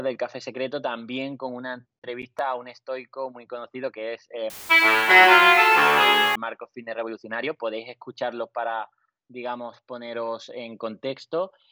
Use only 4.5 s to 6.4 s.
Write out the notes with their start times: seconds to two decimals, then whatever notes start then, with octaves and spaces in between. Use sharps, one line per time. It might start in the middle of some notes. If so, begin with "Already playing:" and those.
4.69 E4
4.83 A2
5.08 F#3
5.28 F4
5.57 A4
5.75 D2
5.97 G#4